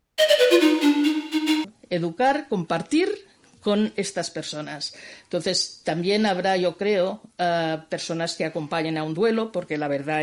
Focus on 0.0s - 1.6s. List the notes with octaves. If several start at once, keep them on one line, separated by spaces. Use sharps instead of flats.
D#5
D5
B4
F4
D#4
D4
D#4
D#4
D#4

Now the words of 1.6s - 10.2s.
educar, compartir con estas personas. Entonces, también habrá, yo creo, eh, personas que acompañen a un duelo, porque la verdad